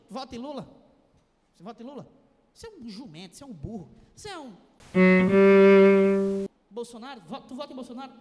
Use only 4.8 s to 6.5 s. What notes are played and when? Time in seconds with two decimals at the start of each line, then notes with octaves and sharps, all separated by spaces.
4.95 F#3
5.30 G3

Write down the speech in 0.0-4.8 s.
Vota em Lula? Você vota em Lula? Você é um jumento, você é um burro. Você é um